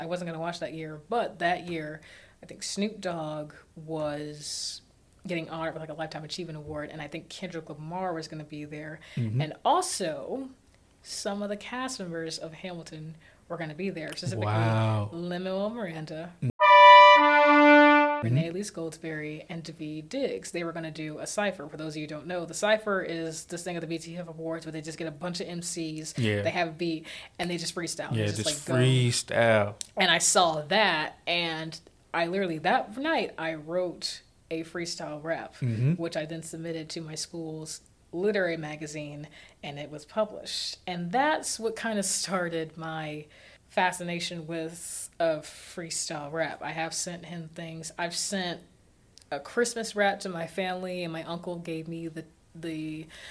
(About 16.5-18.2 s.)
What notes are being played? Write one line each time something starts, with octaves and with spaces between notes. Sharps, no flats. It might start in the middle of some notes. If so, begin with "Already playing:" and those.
D5 B5
D4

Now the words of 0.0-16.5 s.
I wasn't gonna watch that year, but that year, I think Snoop Dogg was getting honored with like a lifetime achievement award, and I think Kendrick Lamar was gonna be there, Mhm. and also some of the cast members of Hamilton were going to be there, specifically Wow. Lin-Manuel Miranda, Mhm.